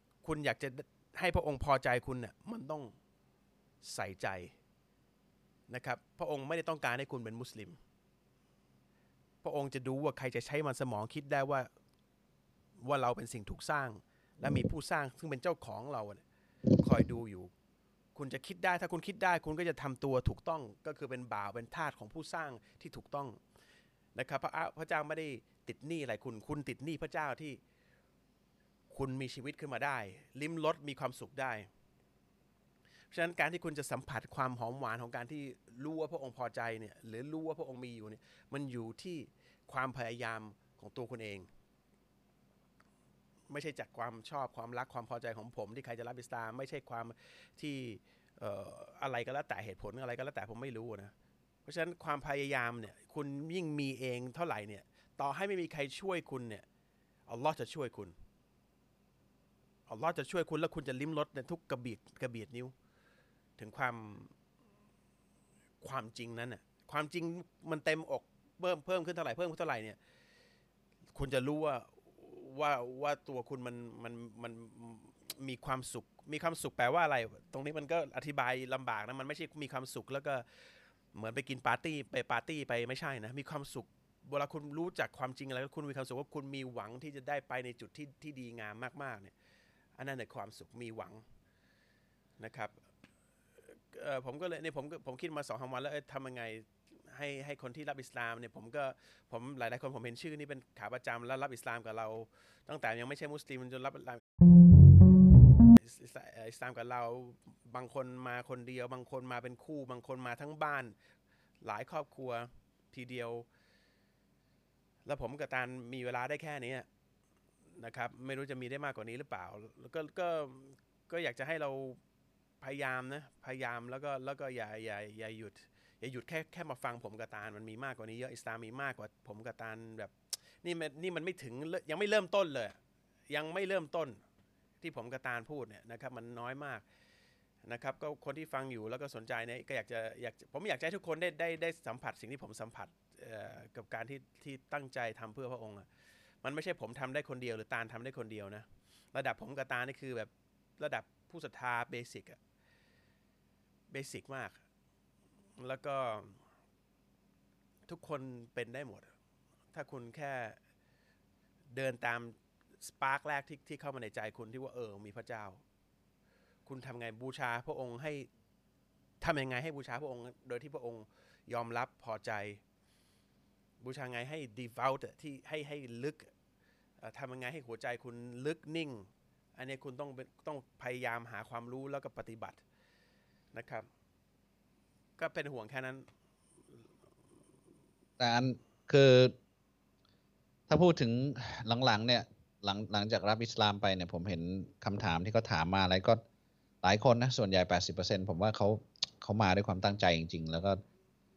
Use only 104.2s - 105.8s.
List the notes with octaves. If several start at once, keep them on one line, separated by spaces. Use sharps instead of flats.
F3
F#2 C#3
F#3
C#2 B2
A#3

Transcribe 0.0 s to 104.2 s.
คุณอยากจะให้พระองค์พอใจคุณเนี่ยมันต้องใส่ใจนะครับ พระองค์ไม่ได้ต้องการให้คุณเป็นมุสลิมระองค์จะดูว่าใครจะใช้มันสมองคิดได้ว่าว่าเราเป็นสิ่งถูกสร้างและมีผู้สร้างซึ่งเป็นเจ้าของเราคอยดูอยู่คุณจะคิดได้ถ้าคุณคิดได้ คุณก็จะทำตัวถูกต้องก็คือเป็นบ่าวเป็นทาสของผู้สร้างที่ถูกต้องนะครับพระพระเจ้าไม่ได้ติดหนี้อะไรคุณคุณติดหนี้พระเจ้าที่คุณมีชีวิตขึ้นมาได้ลิ้มรสมีความสุขได้เพราะฉะนั้นการที่คุณจะสัมผัสความหอมหวานของการที่รู้ว่าพระองค์พอใจเนี่ยหรือรู้ว่าพระองค์มีอยู่เนี่ยมันอยู่ที่ความพยายามของตัวคุณเองไม่ใช่จากความชอบความรักความพอใจของผม ที่ใครจะรับอิสลาไม่ใช่ความที่เอ่ออะไรก็แล้วแต่เหตุผลอะไรก็แล้วแต่ผมไม่รู้นะเพราะฉะนั้นความพยายามเนี่ยคุณยิ่งมีเองเท่าไหร่เนี่ยต่อให้ไม่มีใครช่วยคุณเนี่ยอัลลอฮ์จะช่วยคุณอัลลอฮ์จะช่วยคุณแล้วคุณจะลิ้มรสในทุกกระบีดกระบีดนิ้วถึงความความจริงนั้นน่ะความจริงมันเต็มอกเพิ่มเพิ่มขึ้นเท่าไหร่เพิ่มขึ้นเท่าไหร่เนี่ยคุณจะรู้ว่าว่าว่าตัวคุณมันมันมันมีความสุข มีความสุขแปลว่าอะไรตรงนี้มันก็อธิบายลำบากนะมันไม่ใช่มีความสุขแล้วก็เหมือนไปกินปาร์ตี้ไปปาร์ตี้ไปไม่ใช่นะมีความสุขเวลาคุณรู้จักความจริงอะไรแล้วคุณมีความสุขว่าคุณมีหวังที่จะได้ไปในจุดที่ที่ดีงามมากๆเนี่ยอันนั้นในความสุขมีหวังนะครับผมก็เลยเนี่ยผมผมคิดมาสองสามวันแล้วทำยังไงให้ให้คนที่รับอิสลามเนี่ยผมก็ผมหลายๆคนผมเห็นชื่อนี่เป็นขาประจำแล้วรับอิสลามกับเราตั้งแต่ยังไม่ใช่มุสลิมจนรับ